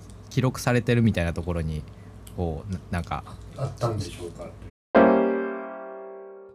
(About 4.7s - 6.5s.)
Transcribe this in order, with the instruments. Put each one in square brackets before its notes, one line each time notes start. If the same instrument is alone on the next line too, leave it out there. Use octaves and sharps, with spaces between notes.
[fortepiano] G3 A#3 C#4 E4 G4 C5